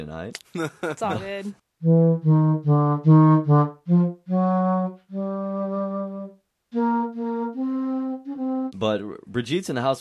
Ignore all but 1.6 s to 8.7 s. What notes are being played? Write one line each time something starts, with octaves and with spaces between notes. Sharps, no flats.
E3
D#3
D3
D#3
D3
F3
F#3
G3
A#3
A#3
C4
C#4
C4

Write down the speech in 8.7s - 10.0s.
But Brigitte's in the house.